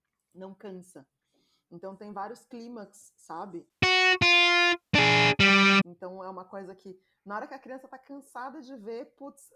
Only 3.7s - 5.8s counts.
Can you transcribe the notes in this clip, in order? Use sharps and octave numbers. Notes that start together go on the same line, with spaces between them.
F#4
F4
D4 G#4
G3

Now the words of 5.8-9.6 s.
Então é uma coisa que na hora que a criança tá cansada de ver, putz,